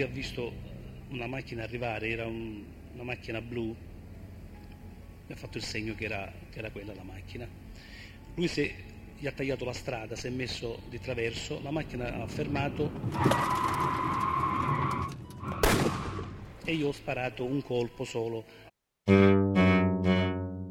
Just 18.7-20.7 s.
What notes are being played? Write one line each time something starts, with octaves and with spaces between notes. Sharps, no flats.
G2 G3
F#2 F#3
F#2 F#3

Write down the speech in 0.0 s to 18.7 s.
ha visto una macchina arrivare, era un, una macchina blu, mi ha fatto il segno che era, che era quella la macchina. Lui si, gli ha tagliato la strada, si è messo di traverso, la macchina ha fermato e io ho sparato un colpo solo